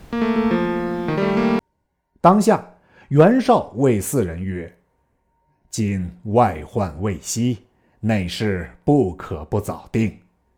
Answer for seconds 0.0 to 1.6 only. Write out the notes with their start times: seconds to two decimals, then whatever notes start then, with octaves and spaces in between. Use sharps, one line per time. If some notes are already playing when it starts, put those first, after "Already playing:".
0.13 A#3
0.22 A3
0.36 A3
0.51 F3
1.08 D#3
1.17 G3
1.22 A3
1.37 A#3